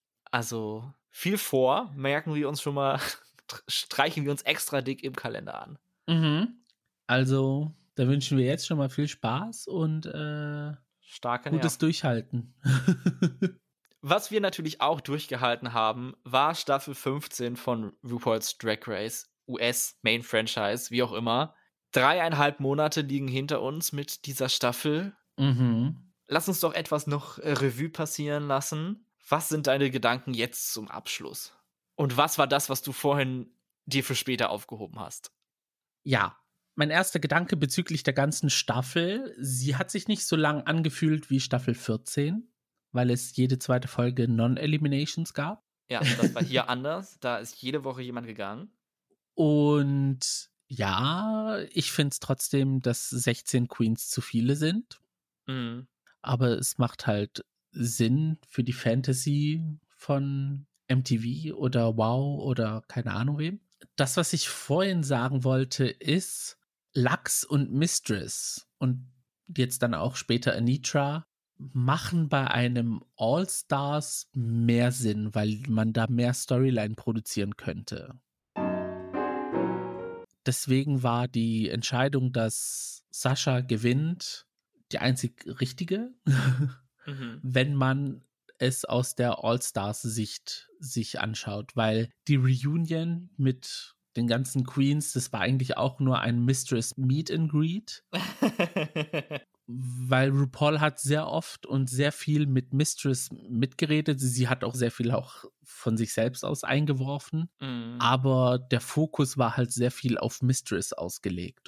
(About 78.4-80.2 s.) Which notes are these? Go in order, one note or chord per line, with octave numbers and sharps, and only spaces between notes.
F#2 D#4 A5
C4 D4 F#4 G#4
A#2 E3 F#3 C#4
A#4